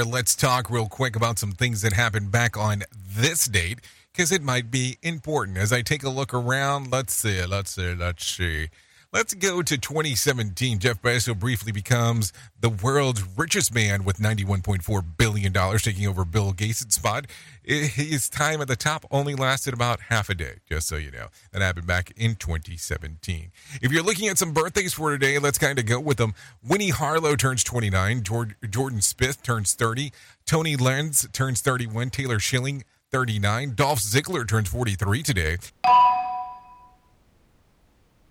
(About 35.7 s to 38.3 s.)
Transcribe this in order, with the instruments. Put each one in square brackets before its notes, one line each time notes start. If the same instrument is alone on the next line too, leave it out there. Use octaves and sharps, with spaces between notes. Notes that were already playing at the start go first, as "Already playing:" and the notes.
[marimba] F#5 B5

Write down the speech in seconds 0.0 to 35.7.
Let's talk real quick about some things that happened back on this date because it might be important. As I take a look around, let's see, let's see, let's see. Let's go to 2017. Jeff Bezos briefly becomes the world's richest man with $91.4 billion, taking over Bill Gates' spot. His time at the top only lasted about half a day, just so you know. That happened back in 2017. If you're looking at some birthdays for today, let's kind of go with them. Winnie Harlow turns 29, Jordan Spieth turns 30, Tony Lenz turns 31, Taylor Schilling 39. Dolph Ziggler turns 43 today.